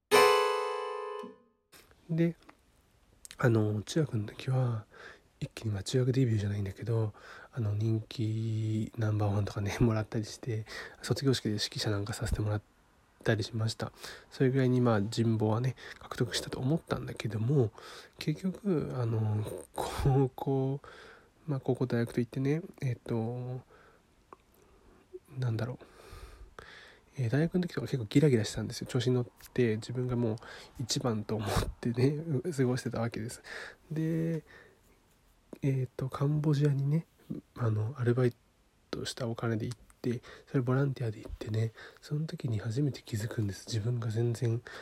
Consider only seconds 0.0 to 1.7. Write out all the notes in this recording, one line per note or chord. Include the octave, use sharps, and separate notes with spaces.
G#4 A4 B4 C5 D5 F#5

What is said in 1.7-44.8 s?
であの中学の時は一気にま中学デビューじゃないんだけどあの人気ナンバーワンとかね もらったりして卒業式で指揮者なんかさせてもらったりしました。それぐらいにまあ人望はね獲得したと思ったんだけども結局あの高校まあ高校大学といってねえっとなんだろう。え、大学の時とか結構ギラギラしたんですよ。調子に乗って自分がもう一番と思ってね過ごしてたわけです。でえ、ー、とカンボジアにねあのアルバイトしたお金で行ってそれボランティアで行ってねその時に初めて気づくんです。自分が全然